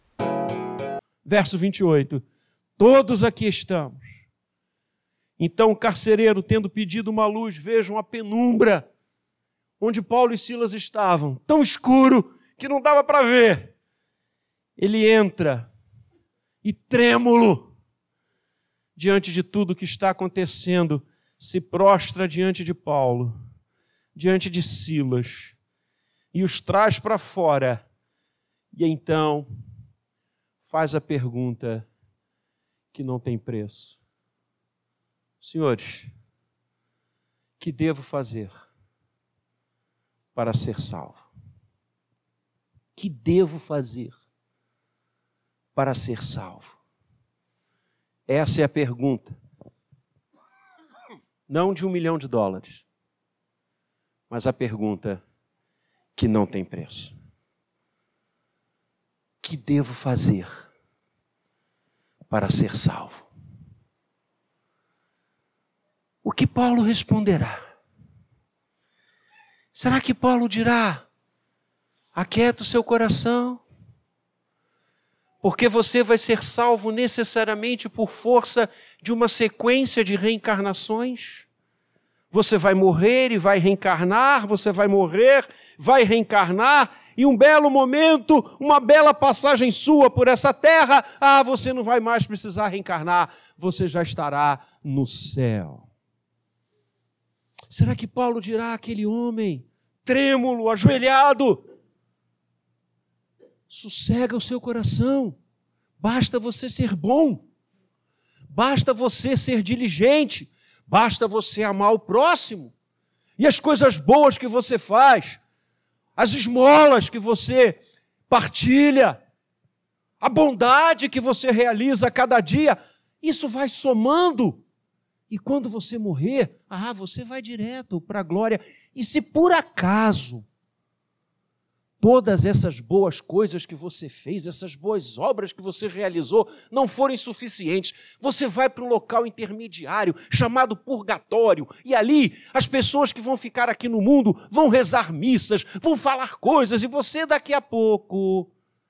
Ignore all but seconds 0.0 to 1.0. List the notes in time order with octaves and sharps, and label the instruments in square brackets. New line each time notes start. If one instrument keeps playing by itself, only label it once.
[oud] C#3 [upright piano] F#3 A3 E4 G#4 B4
[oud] B2
C#3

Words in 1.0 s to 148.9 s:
verso 28. Todos aqui estamos. Então o carcereiro, tendo pedido uma luz, vejam a penumbra onde Paulo e Silas estavam, tão escuro que não dava para ver. Ele entra e trêmulo diante de tudo que está acontecendo, se prostra diante de Paulo, diante de Silas e os traz para fora. E então faz a pergunta que não tem preço: Senhores, que devo fazer para ser salvo? Que devo fazer para ser salvo? Essa é a pergunta. Não de um milhão de dólares, mas a pergunta que não tem preço que devo fazer para ser salvo? O que Paulo responderá? Será que Paulo dirá: aquieta o seu coração, porque você vai ser salvo necessariamente por força de uma sequência de reencarnações? Você vai morrer e vai reencarnar, você vai morrer, vai reencarnar, e um belo momento, uma bela passagem sua por essa terra, ah, você não vai mais precisar reencarnar, você já estará no céu. Será que Paulo dirá àquele homem, trêmulo, ajoelhado, sossega o seu coração, basta você ser bom, basta você ser diligente, Basta você amar o próximo. E as coisas boas que você faz, as esmolas que você partilha, a bondade que você realiza a cada dia, isso vai somando. E quando você morrer, ah, você vai direto para a glória. E se por acaso todas essas boas coisas que você fez, essas boas obras que você realizou, não forem suficientes, você vai para um local intermediário chamado purgatório, e ali as pessoas que vão ficar aqui no mundo vão rezar missas, vão falar coisas, e você daqui a pouco